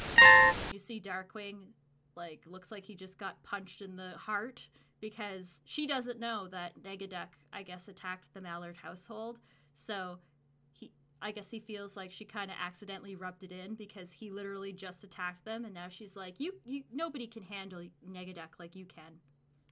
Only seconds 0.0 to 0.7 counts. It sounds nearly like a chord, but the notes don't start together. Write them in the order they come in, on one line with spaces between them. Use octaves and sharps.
A#5 C5 A5